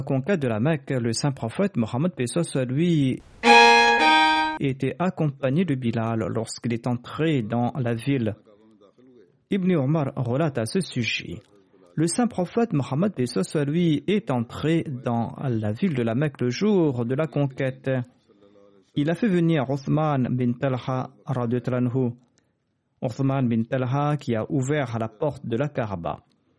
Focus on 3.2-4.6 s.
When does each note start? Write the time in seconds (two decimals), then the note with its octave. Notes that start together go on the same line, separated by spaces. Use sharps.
3.43 A#3 G#5
3.99 D#4 G5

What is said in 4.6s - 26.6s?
était accompagné de Bilal lorsqu'il est entré dans la ville. Ibn Omar relate à ce sujet. Le saint prophète Mohammed Pesos lui est entré dans la ville de la Mecque le jour de la conquête. Il a fait venir Othman bin Talha Othman bin Talha qui a ouvert la porte de la Kaaba.